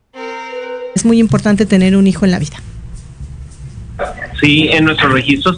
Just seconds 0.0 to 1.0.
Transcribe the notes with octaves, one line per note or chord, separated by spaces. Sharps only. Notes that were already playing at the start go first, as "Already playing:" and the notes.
C4 A#4
B4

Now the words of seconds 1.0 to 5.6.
es muy importante tener un hijo en la vida. Sí, en nuestros registros